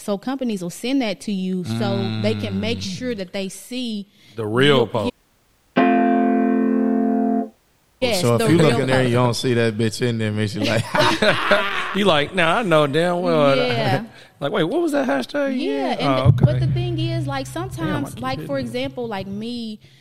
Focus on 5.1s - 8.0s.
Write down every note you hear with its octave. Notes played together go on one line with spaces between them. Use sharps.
A3 C4 F4